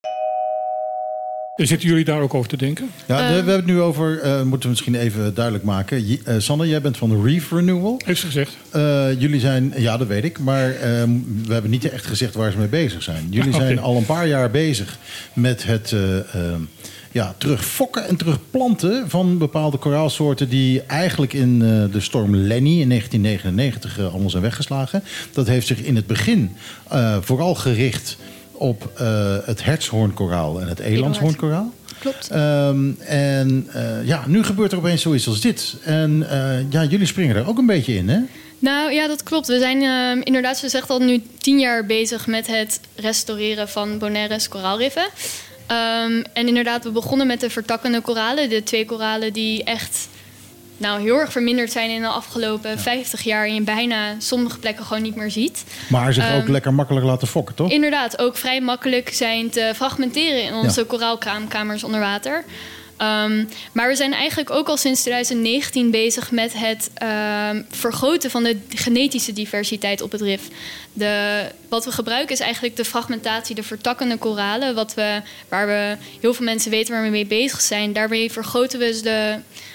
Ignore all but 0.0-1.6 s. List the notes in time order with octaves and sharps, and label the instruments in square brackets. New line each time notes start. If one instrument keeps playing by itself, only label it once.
[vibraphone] D#5 F#5